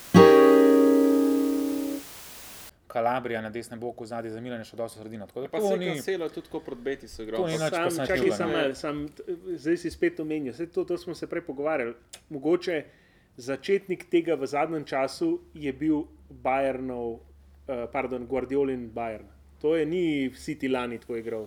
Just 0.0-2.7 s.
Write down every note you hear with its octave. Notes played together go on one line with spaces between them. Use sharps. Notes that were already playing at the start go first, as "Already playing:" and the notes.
C#4 D#4 G4 G#4 A#4 C#5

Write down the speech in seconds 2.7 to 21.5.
Kalabrija na desnem boku, zadnji za Milan je šel dosti v sredino. Tako Pa se ni, kancelo tudi tako proti Beti so To igrali. ni Pa nič Sam, čakaj, ne. sam, sam, zdaj si spet omenil, Saj to, to smo se prej pogovarjali. Mogoče začetnik tega v zadnjem času je bil Bayernov, uh, pardon, Guardiolin Bayern. To je ni City lani tako igral.